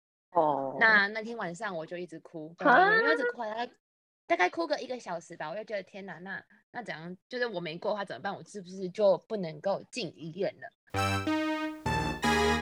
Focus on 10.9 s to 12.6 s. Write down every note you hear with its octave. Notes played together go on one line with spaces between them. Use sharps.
G2 G5 E6
D#4
A#1 D#2 A5
D#2 A#3 G#4 G#5 B5 A#6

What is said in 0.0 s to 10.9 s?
哦，那那天晚上我就一直哭，因为一直哭，大概大概哭个一个小时吧，我就觉得天哪，那那怎样？就是我没过的话怎么办？我是不是就不能够进医院了？